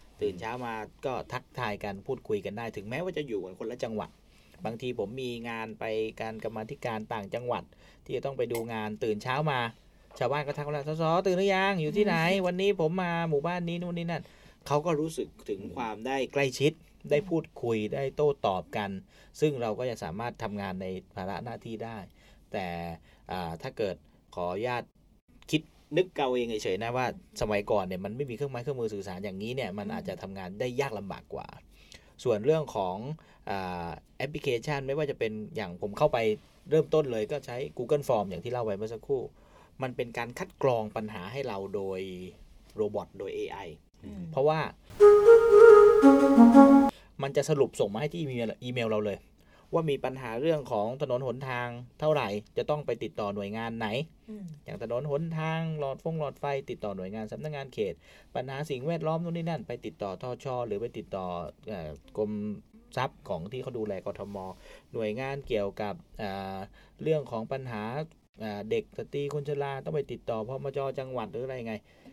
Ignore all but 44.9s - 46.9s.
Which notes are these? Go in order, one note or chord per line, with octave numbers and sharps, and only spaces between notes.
G#4
A#4
G#4
A#4
G#4
C#4
C#4
A#3
C#4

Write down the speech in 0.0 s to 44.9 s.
ตื่นเช้ามาก็ทักทายกันพูดคุยกันได้ ถึงแม้ว่าจะอยู่กันคนละจังหวัดบางทีผมมีงานไปการกรรมาธิการต่างจังหวัดที่จะต้องไปดูงานตื่นเช้ามาชาวบ้านก็ทักว่าสสตื่นหรือยังอยู่ที่ไหน วันนี้ผมมาหมู่บ้านนี้นู่นนี่นั่นเขาก็รู้สึกถึงความได้ใกล้ชิดได้พูดคุยได้โต้ตอบกันซึ่งเราก็จะสามารถทำงานในภาระหน้าที่ได้แต่อ่าถ้าเกิดขออนุญาตคิดนึกเกาเองเฉยๆนะว่าสมัยก่อนเนี่ยมันไม่มีเครื่องไม้เครื่องมือสื่อสารอย่างนี้เนี่ยมันอาจจะทำงานได้ยากลำบากกว่าส่วนเรื่องของอาแอปพลิเคชันไม่ว่าจะเป็นอย่างผมเข้าไป เริ่มต้นเลยก็ใช้ Google Form อย่างที่เล่าไปเมื่อสักครู่ มันเป็นการคัดกรองปัญหาให้เราโดย โรบอทโดย AI อืมเพราะว่า